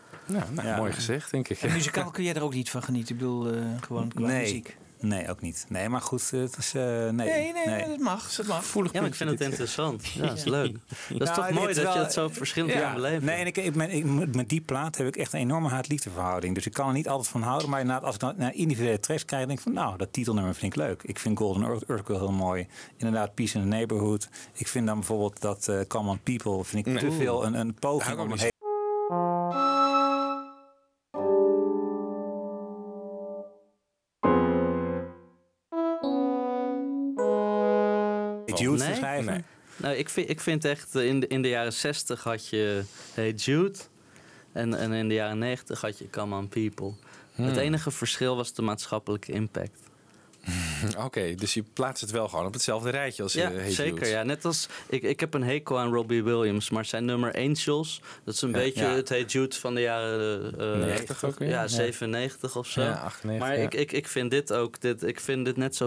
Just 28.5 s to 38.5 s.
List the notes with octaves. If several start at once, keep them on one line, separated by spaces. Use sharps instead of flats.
G#4
F3
C#4 E6
G#2 G3 D4
F2 B3 C4 G#4 C6
E4
B3 C#4
G#3 B4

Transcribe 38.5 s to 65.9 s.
Jude te Nee? schrijven. Nee. Nou, ik vind, ik vind echt, in de, in de jaren 60 had je Hey Jude. En, en in de jaren 90 had je Come On People. Het enige verschil was de maatschappelijke impact. Oké, dus je plaatst het wel gewoon op hetzelfde rijtje als Ja, eh, Hey zeker. Ja. Net als, ik, ik heb een hekel aan Robbie Williams, maar zijn nummer Angels, dat is een beetje Ja. het Hey Jude van de jaren eh, 90 ook weer? Ja, Ja. 97 of zo. Ja, 98, maar ik, ik, ik vind dit ook, dit, ik vind dit net zo